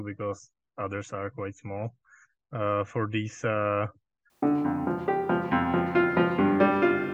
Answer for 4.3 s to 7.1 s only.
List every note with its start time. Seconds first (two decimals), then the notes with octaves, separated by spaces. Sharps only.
4.42 D3
4.64 F2
4.87 F3
5.08 G4
5.29 F3
5.51 F2
5.74 F3
5.95 F4
6.17 F3
6.38 G2
6.60 G3
6.82 F4